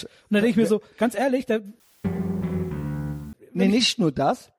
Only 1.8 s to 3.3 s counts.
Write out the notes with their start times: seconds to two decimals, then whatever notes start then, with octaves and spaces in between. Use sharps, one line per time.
2.05 F#2 F3 G3
2.41 F2 E3 F#3
2.71 D2